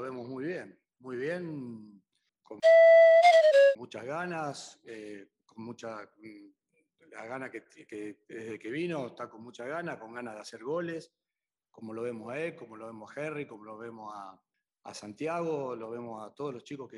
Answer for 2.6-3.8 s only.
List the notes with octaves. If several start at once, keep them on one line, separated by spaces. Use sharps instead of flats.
E5
F5
E5
D#5
C#5